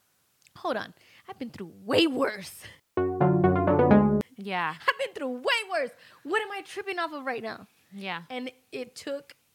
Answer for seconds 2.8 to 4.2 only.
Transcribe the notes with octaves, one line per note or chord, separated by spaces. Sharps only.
F#2 F#4
D3 F#3 F4
F#2 F#4
F4
D3 F#3 D4
B3
D2 G#3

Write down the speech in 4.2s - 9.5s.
yeah I've been through way worse. What am I tripping off of right now? yeah and it took